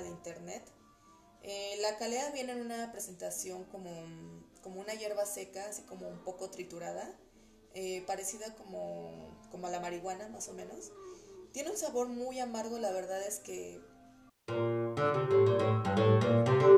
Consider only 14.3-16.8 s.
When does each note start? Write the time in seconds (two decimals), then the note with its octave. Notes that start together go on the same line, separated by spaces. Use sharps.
14.48 A#2
14.97 D3
15.14 C3
15.31 A2
15.46 A#2
15.59 A2
15.85 G2
15.97 A2
16.21 A#2
16.46 C3
16.60 D3